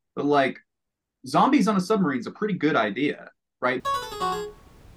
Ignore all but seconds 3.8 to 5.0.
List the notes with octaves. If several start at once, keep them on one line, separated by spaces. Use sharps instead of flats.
C#5
B4
A4
G#4
F3 F#4
G#4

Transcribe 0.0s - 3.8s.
but like zombies on a submarine is a pretty good idea, right?